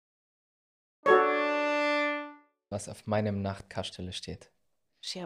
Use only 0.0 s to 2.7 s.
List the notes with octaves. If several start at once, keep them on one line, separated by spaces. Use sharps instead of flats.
D4 F#4 A4 C#5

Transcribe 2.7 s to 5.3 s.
was auf meinem Nachtkastelle steht. Shea